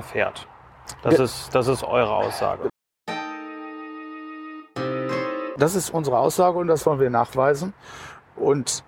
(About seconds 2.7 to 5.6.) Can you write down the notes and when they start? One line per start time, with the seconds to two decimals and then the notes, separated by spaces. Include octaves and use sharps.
3.08 D#4 A4 D#5 G5
4.76 C3 D#4 E4 A4
5.09 C5 C#5 C6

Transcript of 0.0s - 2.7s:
fährt. Das, Ja. ist, das ist eure Aussage.